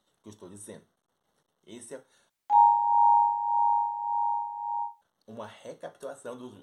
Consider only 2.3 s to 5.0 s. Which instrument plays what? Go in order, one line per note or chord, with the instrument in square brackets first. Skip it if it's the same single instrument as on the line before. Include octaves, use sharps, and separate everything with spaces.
[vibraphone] G#5 A#5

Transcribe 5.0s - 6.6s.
uma recapitulação do,